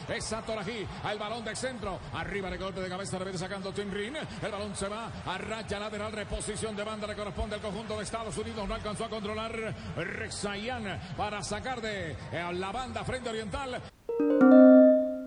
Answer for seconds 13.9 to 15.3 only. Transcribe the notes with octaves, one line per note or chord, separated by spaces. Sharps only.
A#4
D4
C5
C4
D#5